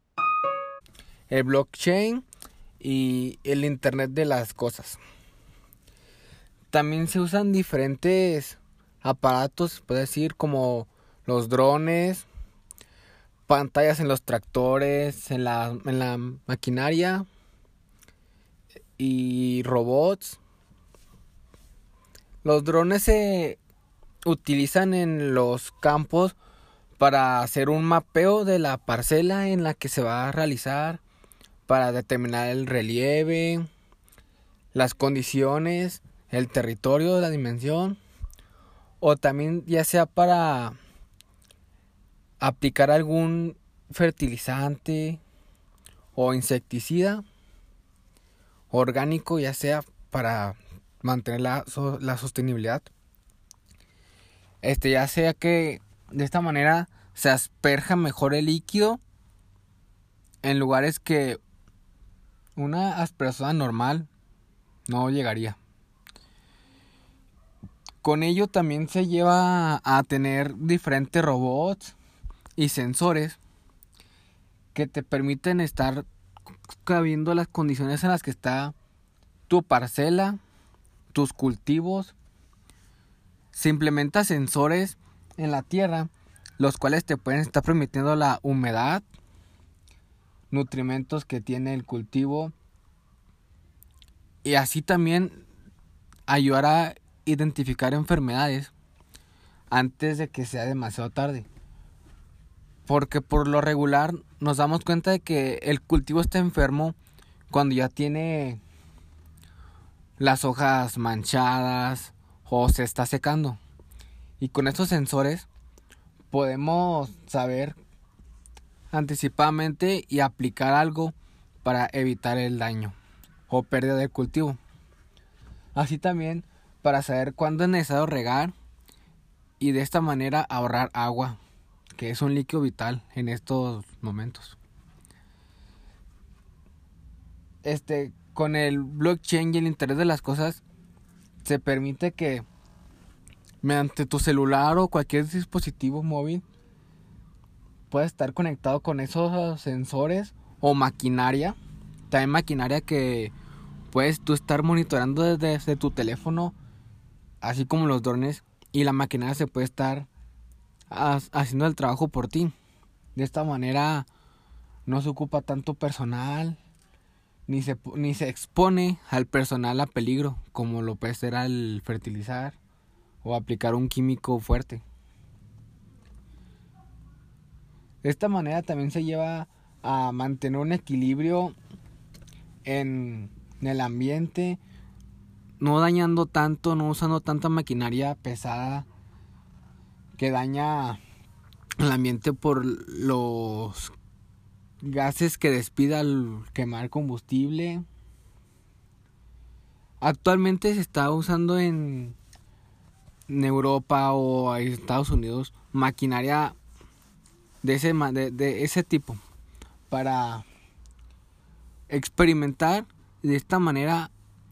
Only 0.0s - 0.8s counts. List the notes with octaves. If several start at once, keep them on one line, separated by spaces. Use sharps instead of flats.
D#6
C#5